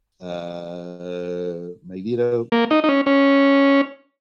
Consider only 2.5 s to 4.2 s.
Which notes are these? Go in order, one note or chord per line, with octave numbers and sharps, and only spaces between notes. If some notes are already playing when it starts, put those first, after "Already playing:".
A#3
D#4
D#4
C#4
C#4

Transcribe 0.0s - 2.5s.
uh Magneto.